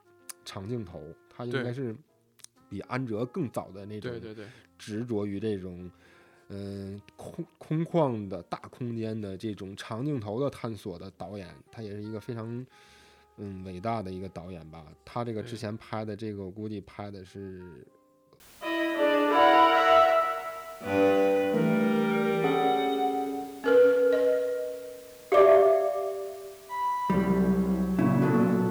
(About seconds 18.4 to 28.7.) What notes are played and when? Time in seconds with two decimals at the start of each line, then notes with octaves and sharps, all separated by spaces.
18.62 E4 D#5
18.94 D4 G#4
19.31 E4 A#4 F#5
19.74 E5
20.82 G2 B4
21.54 E3 G3 A3 A#4
22.44 C#4 G#4 A4 F#5
23.64 C#4 A#4 B4
24.13 B4 D#5
25.32 G4 D5 E5 F5 D6
26.69 B5
27.10 C2 F#3 G3
27.99 A#2 C#3 E4
28.22 B2 F#3 A4